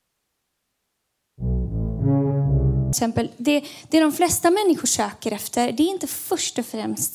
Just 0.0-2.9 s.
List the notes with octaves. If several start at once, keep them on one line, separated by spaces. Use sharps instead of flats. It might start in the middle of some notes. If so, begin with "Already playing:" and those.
B1
A1
C#3
C2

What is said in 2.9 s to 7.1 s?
exempel, det, det de flesta människor söker efter, det är inte först och främst